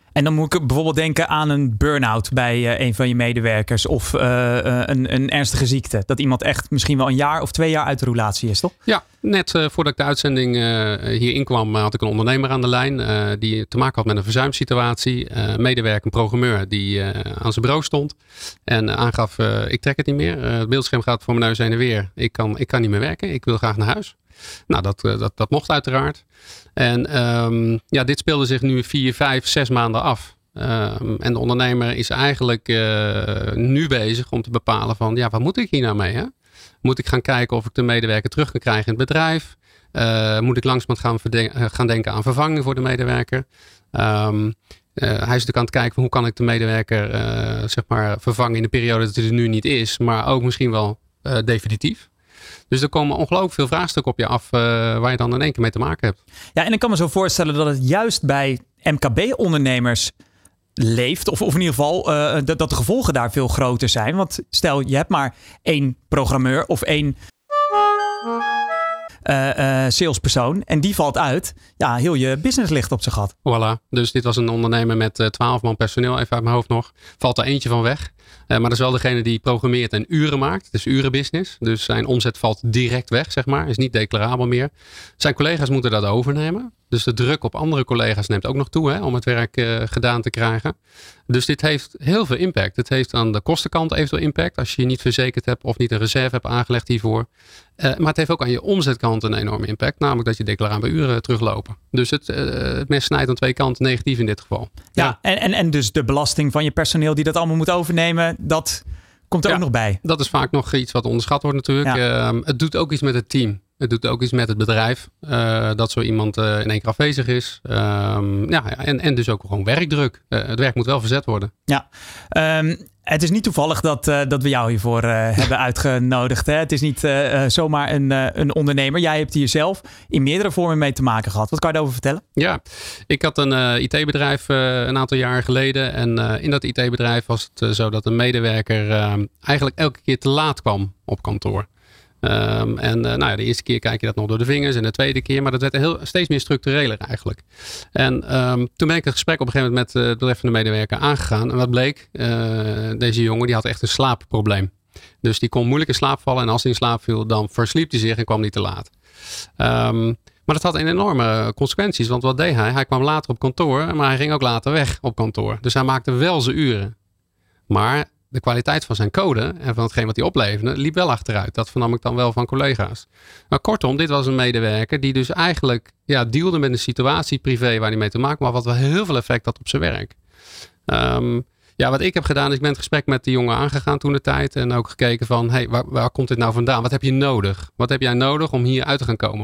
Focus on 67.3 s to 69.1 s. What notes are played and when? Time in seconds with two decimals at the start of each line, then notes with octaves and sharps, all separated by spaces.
67.51 D5
67.72 G#4
67.99 G6
68.24 A#3
68.40 G#5
68.69 E5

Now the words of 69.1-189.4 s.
uh, uh, salespersoon en die valt uit. Ja, heel je business ligt op zijn gat. Voilà. Dus dit was een ondernemer met 12 man personeel, even uit mijn hoofd nog. Valt er eentje van weg. Maar dat is wel degene die programmeert en uren maakt. Het is urenbusiness. Dus zijn omzet valt direct weg, zeg maar. Is niet declarabel meer. Zijn collega's moeten dat overnemen. Dus de druk op andere collega's neemt ook nog toe hè, om het werk uh, gedaan te krijgen. Dus dit heeft heel veel impact. Het heeft aan de kostenkant eventueel impact als je je niet verzekerd hebt of niet een reserve hebt aangelegd hiervoor. Uh, maar het heeft ook aan je omzetkant een enorme impact. Namelijk dat je declarabele uren teruglopen. Dus het, uh, het mes snijdt aan twee kanten negatief in dit geval. Ja, ja, En, en, en dus de belasting van je personeel die dat allemaal moet overnemen, dat komt er ja, ook nog bij. Dat is vaak nog iets wat onderschat wordt natuurlijk. Ja. Uh, het doet ook iets met het team. Het doet ook iets met het bedrijf. Uh, dat zo iemand uh, in één keer afwezig is. Um, ja, en, en dus ook gewoon werkdruk. Uh, het werk moet wel verzet worden. Ja, um, het is niet toevallig dat, dat we jou hiervoor hebben uitgenodigd. Hè? Het is niet zomaar een, een ondernemer. Jij hebt hier zelf in meerdere vormen mee te maken gehad. Wat kan je daarover vertellen? Ja, ik had een IT-bedrijf een aantal jaar geleden. En in dat IT-bedrijf was het zo dat een medewerker eigenlijk elke keer te laat kwam op kantoor. Um, en uh, nou ja, de eerste keer kijk je dat nog door de vingers en de tweede keer, maar dat werd heel, steeds meer structureler eigenlijk. En um, toen ben ik het gesprek op een gegeven moment met uh, de betreffende medewerker aangegaan. En wat bleek, uh, deze jongen die had echt een slaapprobleem. Dus die kon moeilijk in slaap vallen en als hij in slaap viel, dan versliep hij zich en kwam niet te laat. Um, maar dat had enorme consequenties, want wat deed hij? Hij kwam later op kantoor, maar hij ging ook later weg op kantoor. Dus hij maakte wel zijn uren. Maar de kwaliteit van zijn code en van hetgeen wat hij opleverde, liep wel achteruit. Dat vernam ik dan wel van collega's. Maar kortom, dit was een medewerker die dus eigenlijk ja, dealde met een situatie privé waar hij mee te maken, maar wat wel heel veel effect had op zijn werk. Um, ja, wat ik heb gedaan is, ik ben het gesprek met de jongen aangegaan toen de tijd. En ook gekeken van, hey, waar, waar komt dit nou vandaan? Wat heb je nodig? Wat heb jij nodig om hier uit te gaan komen?